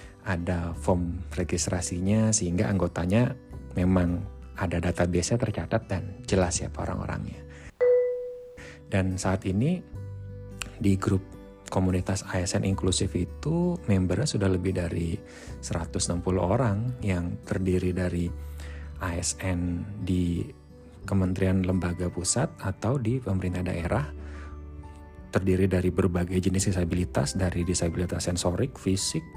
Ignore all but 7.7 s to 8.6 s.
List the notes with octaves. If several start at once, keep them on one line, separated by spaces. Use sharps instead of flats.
B4